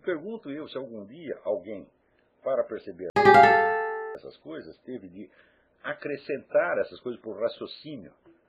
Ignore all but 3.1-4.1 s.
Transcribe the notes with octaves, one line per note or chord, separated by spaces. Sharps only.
G#4
G4
F5
A4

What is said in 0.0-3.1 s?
pergunto eu se algum dia alguém, para perceber